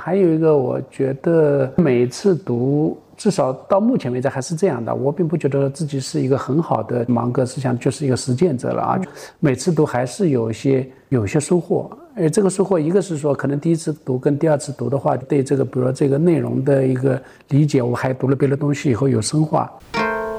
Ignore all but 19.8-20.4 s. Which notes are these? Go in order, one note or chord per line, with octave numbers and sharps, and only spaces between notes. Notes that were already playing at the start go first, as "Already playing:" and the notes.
A3 A#4 C5